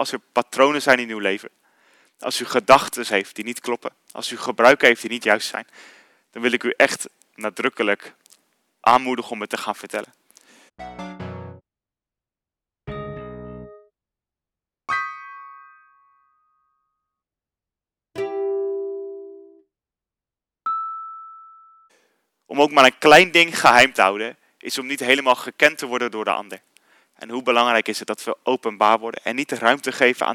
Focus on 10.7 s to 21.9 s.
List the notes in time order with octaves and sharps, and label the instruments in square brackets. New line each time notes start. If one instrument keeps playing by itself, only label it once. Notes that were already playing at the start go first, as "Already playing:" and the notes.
[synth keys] B1 E5 F#5
F#3 D4 F5 D6
F#2 B2 E3 F#3
[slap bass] G1 C#2 G2 [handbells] G#4 D#5 D#6
[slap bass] B1
[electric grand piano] C#6 D#6 G6 B6
[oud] E4 G4
[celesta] E6